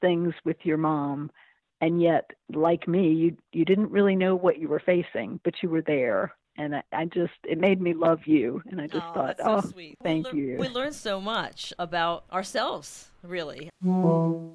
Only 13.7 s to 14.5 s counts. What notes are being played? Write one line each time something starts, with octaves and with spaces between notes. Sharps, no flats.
F#3
E3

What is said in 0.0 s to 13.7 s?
things with your mom. And yet, like me, you, you didn't really know what you were facing, but you were there and I, I, just it made me love you. And i just oh, thought so oh sweet. thank we you. we learned so much about ourselves really.